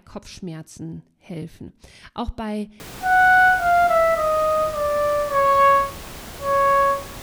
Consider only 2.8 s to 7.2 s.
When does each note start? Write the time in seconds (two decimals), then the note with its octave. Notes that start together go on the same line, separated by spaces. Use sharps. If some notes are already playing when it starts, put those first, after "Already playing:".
3.04 F#5
3.60 F5
3.89 E5
4.17 D#5
4.73 D5
5.30 C#5
6.41 C#5